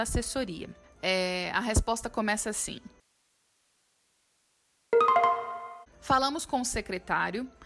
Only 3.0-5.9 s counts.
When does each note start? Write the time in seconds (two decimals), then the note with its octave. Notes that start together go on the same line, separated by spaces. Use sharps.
4.93 A#4
5.01 D#6
5.08 C6
5.16 F5
5.24 C6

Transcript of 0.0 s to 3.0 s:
assessoria. É, a resposta começa assim.